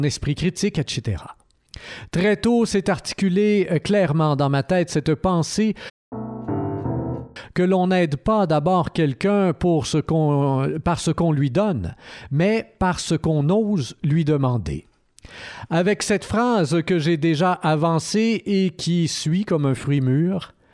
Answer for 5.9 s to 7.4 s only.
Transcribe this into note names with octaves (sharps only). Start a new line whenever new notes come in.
B1 B2 A3
A1 G2 D3 G3
E1 D2 C3 E3 B3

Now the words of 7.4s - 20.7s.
que l'on n'aide pas d'abord quelqu'un par ce qu'on lui donne, mais par ce qu'on ose lui demander. Avec cette phrase que j'ai déjà avancée et qui suit comme un fruit mûr,